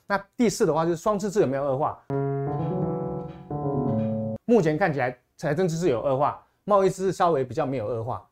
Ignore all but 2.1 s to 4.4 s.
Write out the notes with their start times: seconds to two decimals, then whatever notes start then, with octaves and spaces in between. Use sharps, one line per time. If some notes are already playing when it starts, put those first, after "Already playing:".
Already playing: C#3
2.47 D3
2.59 E3
2.70 F#3
2.82 E3
3.50 D3
3.63 C#3
3.74 B2
3.86 A2